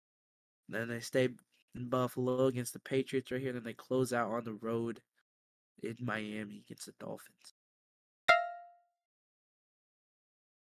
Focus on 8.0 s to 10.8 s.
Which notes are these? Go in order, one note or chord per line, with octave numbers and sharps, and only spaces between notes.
E5 F5 A#6